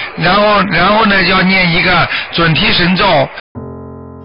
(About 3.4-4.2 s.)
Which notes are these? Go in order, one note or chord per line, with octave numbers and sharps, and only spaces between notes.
F1